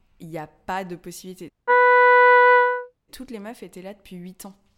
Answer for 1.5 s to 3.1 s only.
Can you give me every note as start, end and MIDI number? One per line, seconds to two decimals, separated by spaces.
1.69 2.83 71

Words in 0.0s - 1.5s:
il n'y a pas de possibilité.